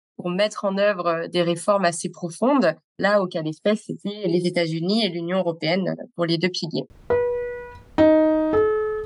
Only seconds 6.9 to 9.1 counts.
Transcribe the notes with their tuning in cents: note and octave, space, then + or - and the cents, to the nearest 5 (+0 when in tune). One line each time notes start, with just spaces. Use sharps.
B4 -30
D#4 +5
A4 -40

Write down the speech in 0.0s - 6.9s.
pour mettre en œuvre euh, des réformes assez profondes. Là, au cas d'espèce, c'était les États-Unis et l'Union européenne euh, pour les deux piliers.